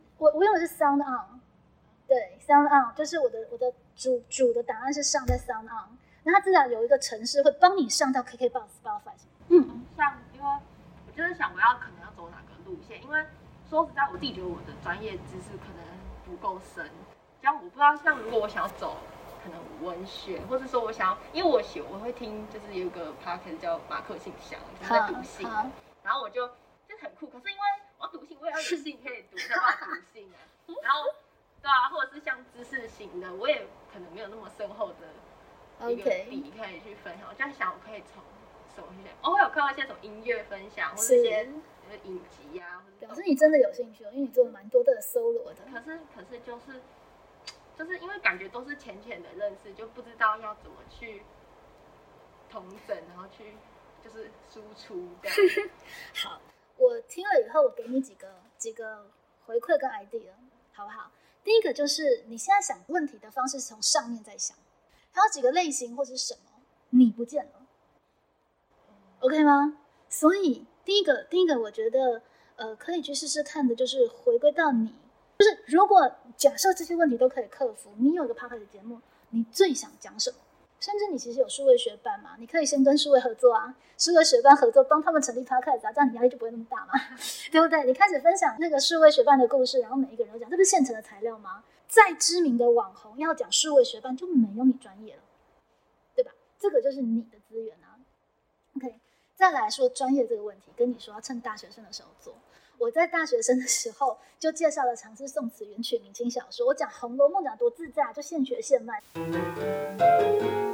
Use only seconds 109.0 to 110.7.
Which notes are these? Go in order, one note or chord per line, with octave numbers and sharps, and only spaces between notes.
E3
E3 F3 F#4
D3 G3
D3 C5 F5
G#4 A#4
A#3 F#4 G#4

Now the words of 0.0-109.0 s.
我我用的是 Sound On，对，Sound On 就是我的我的主主的档案是上在 Sound On，那它至少有一个城市会帮你上到 KKBox、Spotify。嗯，像因为我就是想我要可能要走哪个路线，因为说实在，我自己觉得我的专业知识可能不够深，这样我不知道像如果我想要走 可能文学，或者说我想要，因为我写我会听就是有一个 p o c k e t 叫马克信箱，就是在读信，然后我就就很酷，可是因为。我要读信，我也要有信可以读，才办法读信啊。然后，对啊，或者是像知识型的，我也可能没有那么深厚的一个底可以去分享。我在想，我可以从我会有看到一些什么音乐分享，或者一些影集呀。表示你真的有兴趣哦，因为你做了蛮多的搜罗的。可是，可是就是，就是因为感觉都是浅浅的认识，就不知道要怎么去同整，然后去就是输出这样。好，我听了以后，我给你几个几个 回馈跟 idea，好不好？第一个就是你现在想问题的方式是从上面在想，还有几个类型或者是什么你不见了，OK 吗？所以第一个第一个我觉得呃可以去试试看的就是回归到你，就是如果假设这些问题都可以克服，你有一个 p o d 的节目，你最想讲什么？甚至你其实有数位学伴嘛，你可以先跟数位合作啊，数位学伴合作帮他们成立 podcast，这样你压力就不会那么大嘛，对不对？你开始分享那个数位学伴的故事，然后每一个人都讲，这不是现成的材料吗？再知名的网红要讲数位学伴就没有你专业了，对吧？这个就是你的资源啊。再来说专业这个问题，跟你说要趁大学生的时候做。我在大学生的时候就介绍了尝试宋词元曲明清小说，我讲《红楼梦》讲多自在，就现学现卖。